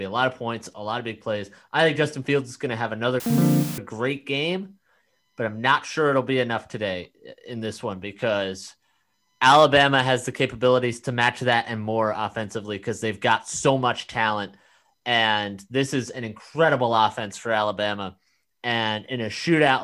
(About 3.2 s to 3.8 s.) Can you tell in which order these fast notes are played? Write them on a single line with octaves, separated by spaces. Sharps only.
A#3 D3 C4 F3 D4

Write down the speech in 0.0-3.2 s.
a lot of points, a lot of big plays. I think Justin Fields is going to have another